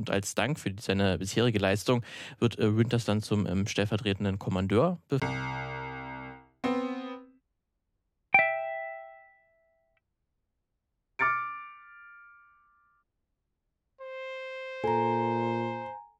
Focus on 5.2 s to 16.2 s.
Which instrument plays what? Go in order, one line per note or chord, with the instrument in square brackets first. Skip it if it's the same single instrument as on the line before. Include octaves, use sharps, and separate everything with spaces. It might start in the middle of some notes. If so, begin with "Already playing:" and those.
[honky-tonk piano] C2
B3 C4
[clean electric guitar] E5 G5
[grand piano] D6 F6 A6 C#7 D7
[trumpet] C5
[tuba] A#2 [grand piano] A4 [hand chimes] G#5 A#5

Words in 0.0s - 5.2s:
Und als Dank für seine bisherige Leistung wird äh, Winters dann zum ähm, stellvertretenden Kommandeur